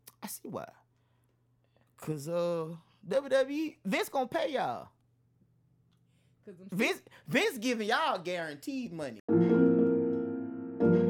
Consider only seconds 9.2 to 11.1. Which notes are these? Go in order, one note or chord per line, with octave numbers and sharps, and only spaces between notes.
A2 F3 A#3
A#3
C4
A#3
G2 F3 A#3